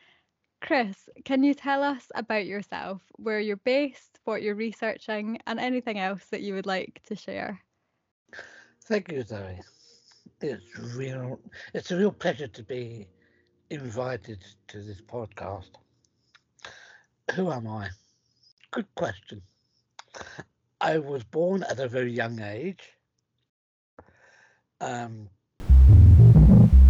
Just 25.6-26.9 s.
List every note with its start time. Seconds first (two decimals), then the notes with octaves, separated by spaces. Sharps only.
25.69 C2
25.89 E2 G#2
26.18 A#2 E3
26.35 A#1 D#2 D#3 G#3
26.48 A#2 E3 G3 A3
26.72 C2